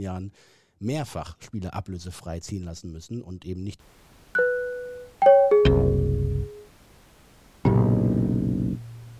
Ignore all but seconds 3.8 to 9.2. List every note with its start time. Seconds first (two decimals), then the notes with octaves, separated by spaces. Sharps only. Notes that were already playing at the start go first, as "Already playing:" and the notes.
4.35 B4 F#6
5.22 C#5 G5
5.51 G#4
5.65 F#1 C2
7.65 F#1 B1 A#2